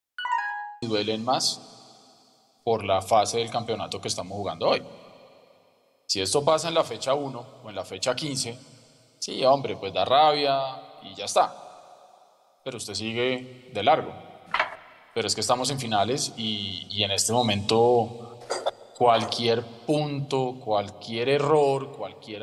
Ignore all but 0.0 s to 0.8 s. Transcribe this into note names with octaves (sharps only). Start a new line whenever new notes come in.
F#6
B5
A#5
G#5